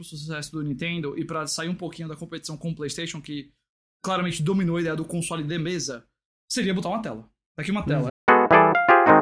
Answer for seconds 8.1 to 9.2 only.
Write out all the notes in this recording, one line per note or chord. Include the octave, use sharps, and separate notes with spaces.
G#3 B3 F#4 G#4 A4
E3 G3 G#4 A4 D5
F5
F4 G4 G#4 C5
D#3 G#3 C4 D#4 F#4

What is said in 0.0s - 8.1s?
sucesso do Nintendo e para sair um pouquinho da competição com o PlayStation, que claramente dominou a ideia do console de mesa, seria botar uma tela. Daqui uma tela, uhum.